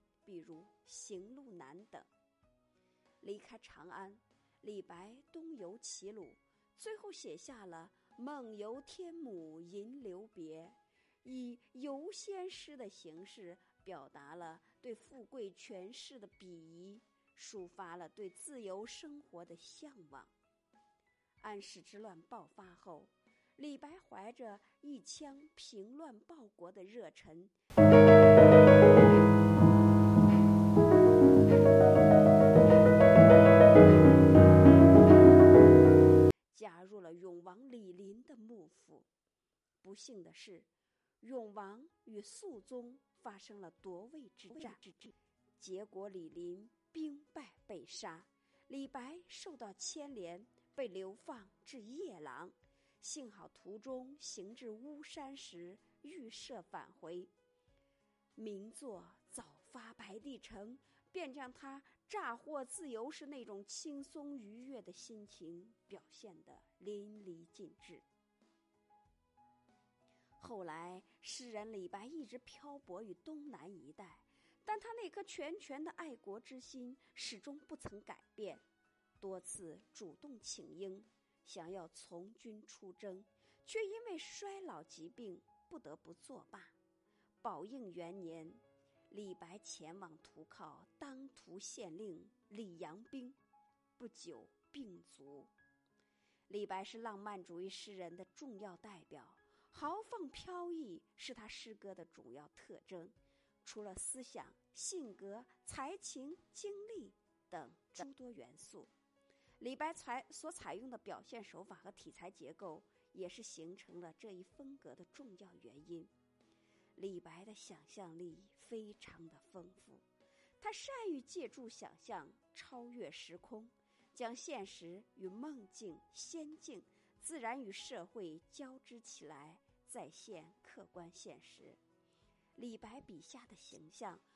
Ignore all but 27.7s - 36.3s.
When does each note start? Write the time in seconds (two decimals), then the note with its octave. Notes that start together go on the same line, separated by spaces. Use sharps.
27.77 G#2 D#3 C#5 E5
27.92 A#4 C#5
28.07 C#5 E5
28.22 C#5 E5
28.37 G#2 D#3 B4 D#5
28.52 B4 D#5
28.67 A#4 C#5
28.82 G#4 B4
28.97 G#2 E3 G#4 B4
29.57 G#2 E3
30.16 G#2 E3
30.76 G#2 E3 E4 G#4
30.91 D#4 F#4
31.06 F#4 A#4
31.21 C#4
31.36 G#2 D#3 D#4
31.51 A#4 C#5
31.65 C#5 E5
31.80 D#5 F#5
31.95 G#2 D#3 C#5 E5
32.11 D#5 F#5
32.26 C#5 E5
32.40 A#4 C#5
32.55 G#2 E3 B4 D#5
32.70 B4 D#5
32.86 B4 D#5
33.00 C#5 E5
33.15 G#2 E3 C#5 E5
33.30 B4 D#5
33.45 C#5 E5
33.60 B4 D#5
33.75 F#2 D#3 G#4 B4
34.05 C#4
34.35 F#2 D#3 D#4
34.65 C#4 E4
34.79 C#4 E4
34.95 F#2 D#3 E4 G#4
35.10 D#4 F#4
35.25 C#4 E4
35.39 D#4 F#4
35.54 F#2 D#3 G#4 B4
35.85 F#4 A#4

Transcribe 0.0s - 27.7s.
比如《行路难》等。离开长安，李白东游齐鲁，最后写下了《梦游天姥吟留别》，以游仙诗的形式。表达了对富贵权势的鄙夷，抒发了对自由生活的向往。安史之乱爆发后，李白怀着一腔平乱报国的热忱，